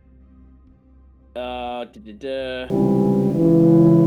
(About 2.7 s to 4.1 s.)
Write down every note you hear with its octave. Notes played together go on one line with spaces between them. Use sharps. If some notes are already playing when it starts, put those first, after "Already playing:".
Already playing: C#2 C3 E3 G3
C#2 C#3 E3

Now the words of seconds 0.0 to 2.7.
uh